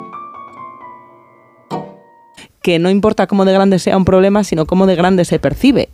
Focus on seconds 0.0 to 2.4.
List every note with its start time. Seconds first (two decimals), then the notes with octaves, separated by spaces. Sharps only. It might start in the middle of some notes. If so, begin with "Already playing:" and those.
Already playing: F3 A3 C4 C#6
0.13 D6
0.34 C#6
0.48 C#6
0.57 C6
0.81 B5
1.71 E3 G3 A#3 D4 F#4 A#5